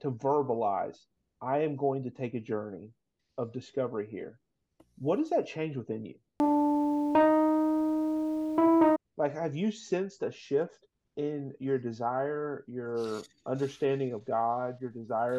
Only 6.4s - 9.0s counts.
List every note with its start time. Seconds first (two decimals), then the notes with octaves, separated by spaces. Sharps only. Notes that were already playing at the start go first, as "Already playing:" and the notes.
Already playing: D4
7.15 D#4
8.58 E4
8.81 D#4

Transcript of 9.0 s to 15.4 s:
Like, have you sensed a shift in your desire, your understanding of God, your desire